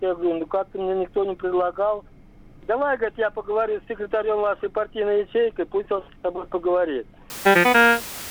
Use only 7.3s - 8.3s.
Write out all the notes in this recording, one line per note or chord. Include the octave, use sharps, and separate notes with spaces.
G3
F3
B3
A#3